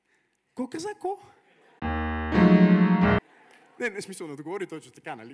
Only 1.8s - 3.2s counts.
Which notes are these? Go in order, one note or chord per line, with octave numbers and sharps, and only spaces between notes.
D#2
F3 F#3 G#3 A3 D#4
A#1 D#2 G#3